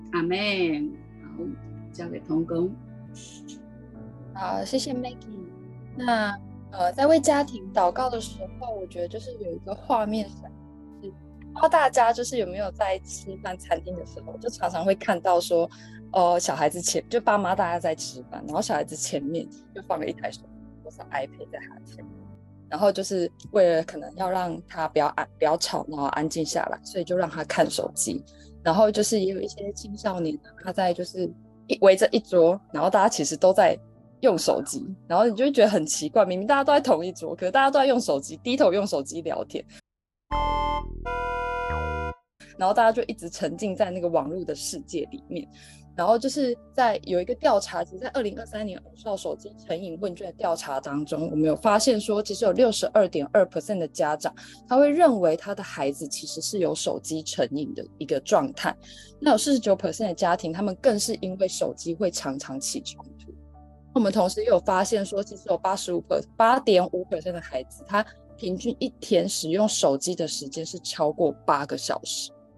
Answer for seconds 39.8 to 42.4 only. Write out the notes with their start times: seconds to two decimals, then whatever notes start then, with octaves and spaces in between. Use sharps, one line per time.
40.31 E1 D4 C6
41.06 B4 F5
41.70 D#2